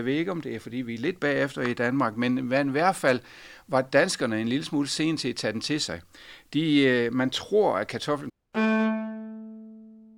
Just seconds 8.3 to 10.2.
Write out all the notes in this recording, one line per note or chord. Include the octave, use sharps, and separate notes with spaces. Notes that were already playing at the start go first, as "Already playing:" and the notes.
A3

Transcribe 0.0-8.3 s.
ved ikke, om det er, fordi vi er lidt bagefter i Danmark, men i hvert fald var danskerne en lille smule sen til at tage den til sig. De, øh, man tror, at kartoflen